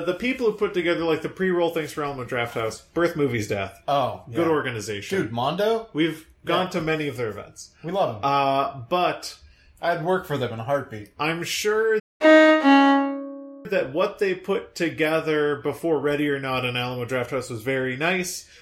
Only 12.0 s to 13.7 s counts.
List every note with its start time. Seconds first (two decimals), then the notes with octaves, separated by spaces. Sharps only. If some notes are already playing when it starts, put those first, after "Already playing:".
12.22 D#4
12.62 C#4